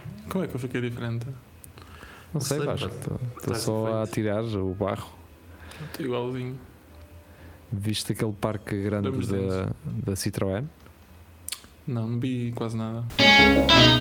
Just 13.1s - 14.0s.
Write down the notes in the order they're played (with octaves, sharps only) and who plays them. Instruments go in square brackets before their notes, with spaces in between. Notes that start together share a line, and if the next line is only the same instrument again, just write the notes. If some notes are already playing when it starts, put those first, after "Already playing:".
[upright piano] G#3 [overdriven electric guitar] C#4
[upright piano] C#2
C#4
[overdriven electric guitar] E4
[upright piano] B2 [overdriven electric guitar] D#4